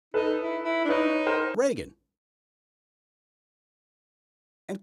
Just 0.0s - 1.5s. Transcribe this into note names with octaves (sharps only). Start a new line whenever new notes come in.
D#4 A4 B4
E4
E4
D4
D#4 B4 C#5
A#4 C5